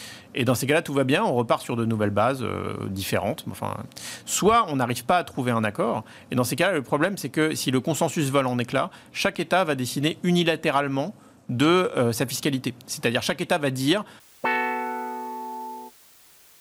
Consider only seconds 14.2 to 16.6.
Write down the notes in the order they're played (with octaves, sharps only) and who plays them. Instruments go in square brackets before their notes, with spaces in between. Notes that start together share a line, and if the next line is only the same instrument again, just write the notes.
[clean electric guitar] B3 F#4 A4